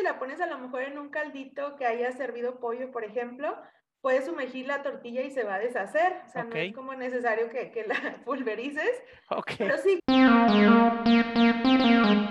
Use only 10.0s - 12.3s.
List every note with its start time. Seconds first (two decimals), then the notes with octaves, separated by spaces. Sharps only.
10.08 C4
10.27 A#3
10.48 G#3
10.68 A#3
11.06 A#3
11.36 A#3
11.65 C4
11.80 C4
11.84 A#3
12.04 G#3